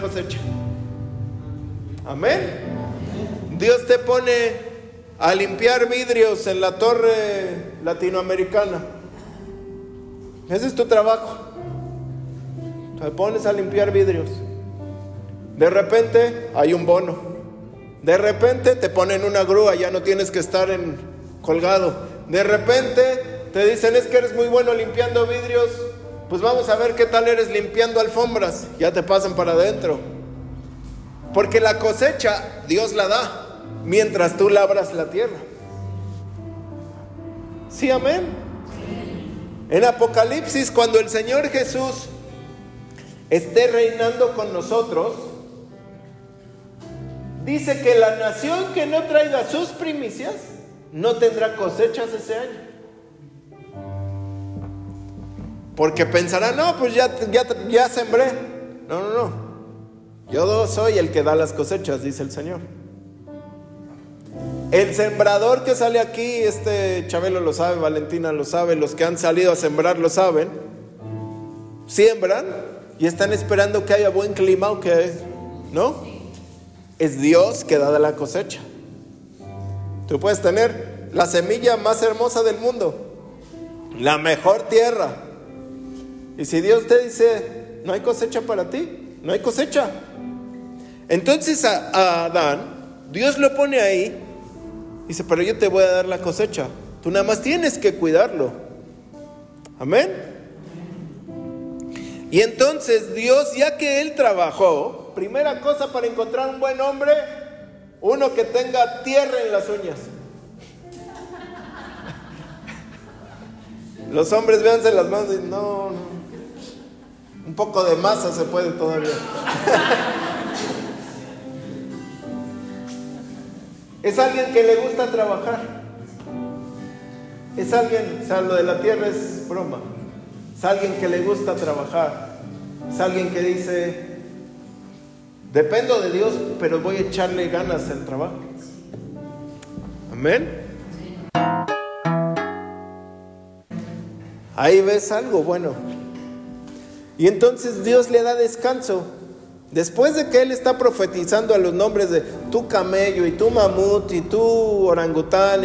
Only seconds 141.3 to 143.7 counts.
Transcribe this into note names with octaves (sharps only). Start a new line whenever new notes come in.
G#2 E3 B3 C5 F5 A#5
G#4 D5
E3 B3
F#2 G#4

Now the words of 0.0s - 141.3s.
cosecha. Amén. Dios te pone a limpiar vidrios en la torre latinoamericana. Ese es tu trabajo. Te pones a limpiar vidrios. De repente hay un bono. De repente te ponen una grúa, ya no tienes que estar en colgado. De repente te dicen es que eres muy bueno limpiando vidrios, pues vamos a ver qué tal eres limpiando alfombras. Ya te pasan para adentro. Porque la cosecha Dios la da mientras tú labras la tierra. Sí, amén. En Apocalipsis, cuando el Señor Jesús esté reinando con nosotros, dice que la nación que no traiga sus primicias, no tendrá cosechas ese año. Porque pensará, no, pues ya, ya, sembré. No, no, no. Yo soy el que da las cosechas, dice el Señor. El sembrador que sale aquí, este Chabelo lo sabe, Valentina lo sabe, los que han salido a sembrar lo saben. Siembran y están esperando que haya buen clima o que, ¿no? Es Dios que da la cosecha. Tú puedes tener la semilla más hermosa del mundo, la mejor tierra. Y si Dios te dice, no hay cosecha para ti, no hay cosecha. Entonces a, Adán, Dios lo pone ahí, dice, pero yo te voy a dar la cosecha. Tú nada más tienes que cuidarlo. Amén. Y entonces Dios, ya que Él trabajó, primera cosa para encontrar un buen hombre, uno que tenga tierra en las uñas. Los hombres véanse las manos y no, no. Un poco de masa se puede todavía. es alguien que le gusta trabajar. es alguien, o sea, lo de la tierra es broma. Es alguien que le gusta trabajar. Es alguien que dice, dependo de Dios, pero voy a echarle ganas al trabajo. Amén.